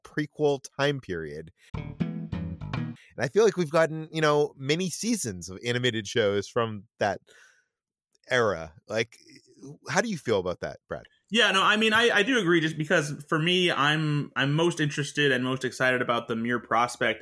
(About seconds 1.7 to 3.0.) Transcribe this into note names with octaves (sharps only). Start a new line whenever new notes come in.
D#1 D3
E3 G#3 A3 B3
E2 G2 E3 F#3
G1
A#2 D#3 A#3 B3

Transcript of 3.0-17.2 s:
And I feel like we've gotten, you know, many seasons of animated shows from that era. Like, how do you feel about that, Brad? Yeah, no, I mean, I, I do agree. Just because for me, I'm I'm most interested and most excited about the mere prospect